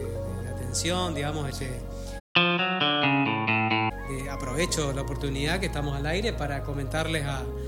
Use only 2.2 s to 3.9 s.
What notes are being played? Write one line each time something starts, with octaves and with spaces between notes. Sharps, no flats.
F3
F#3
D3
C#3
A2
A2
A2